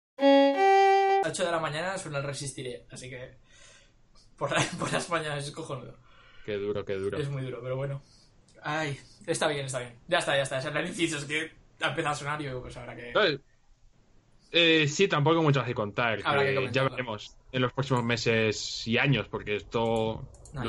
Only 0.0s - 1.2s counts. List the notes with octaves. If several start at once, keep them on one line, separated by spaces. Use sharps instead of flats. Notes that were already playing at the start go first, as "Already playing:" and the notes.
C#4
G4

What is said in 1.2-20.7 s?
8 de la mañana suena el Resistiré, así que por, la- por las mañanas es cojonudo. Qué duro, qué duro. Es muy duro, pero bueno. Ay, está bien, está bien. Ya está, ya está. Era el inciso, es que ha empezado a sonar y pues habrá que... Eh, eh, sí, tampoco hay mucho más que contar. Que que ya veremos en los próximos meses y años, porque esto No, lo ya